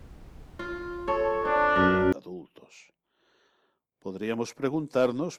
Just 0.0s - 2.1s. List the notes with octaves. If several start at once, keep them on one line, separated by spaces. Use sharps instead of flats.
F4
A4 C#5
C4 D4
F#2 A#4 B4